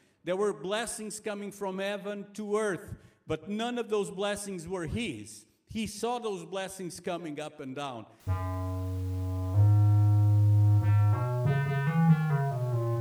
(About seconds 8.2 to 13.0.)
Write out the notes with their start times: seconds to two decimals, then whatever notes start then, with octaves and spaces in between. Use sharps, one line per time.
8.27 F#2
9.54 G#2
10.81 G#2
11.13 B2
11.45 C#3
11.66 C#3
11.87 E3
12.08 D#3
12.30 C#3
12.51 B2
12.73 A#2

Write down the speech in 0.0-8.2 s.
There were blessings coming from heaven to earth, but none of those blessings were his. He saw those blessings coming up and down.